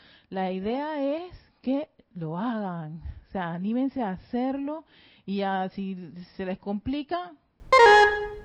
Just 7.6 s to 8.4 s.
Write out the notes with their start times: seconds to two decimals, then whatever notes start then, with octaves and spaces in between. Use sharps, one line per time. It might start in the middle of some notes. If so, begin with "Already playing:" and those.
7.73 C5
7.79 A#4
7.86 G#4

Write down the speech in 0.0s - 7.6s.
La idea es que lo hagan. O sea, anímense a hacerlo y si se les complica,